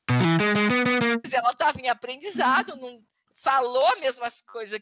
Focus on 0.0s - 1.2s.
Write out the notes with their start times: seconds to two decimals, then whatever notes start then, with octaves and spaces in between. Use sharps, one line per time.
0.09 B2
0.20 F#3
0.24 E3
0.40 G#3
0.55 G#3
0.70 B3
0.86 B3
1.01 A#3